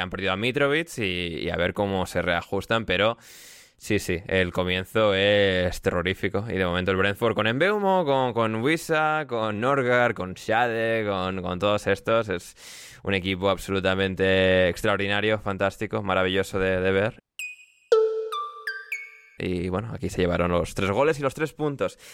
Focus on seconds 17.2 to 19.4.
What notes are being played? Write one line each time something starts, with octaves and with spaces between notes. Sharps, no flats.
D#7
A4
D6
G6
C#7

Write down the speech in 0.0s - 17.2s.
han perdido a Mitrovic y, y a ver cómo se reajustan, pero... Sí, sí, el comienzo es terrorífico. Y de momento el Brentford con Embeumo, con, con Wissa, con Norgar, con Shade, con, con todos estos. Es un equipo absolutamente extraordinario, fantástico, maravilloso de, de ver.